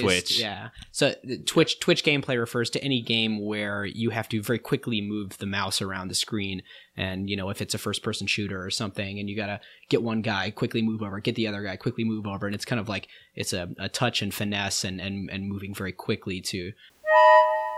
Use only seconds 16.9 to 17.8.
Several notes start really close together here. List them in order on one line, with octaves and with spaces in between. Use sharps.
D#5 A5 B5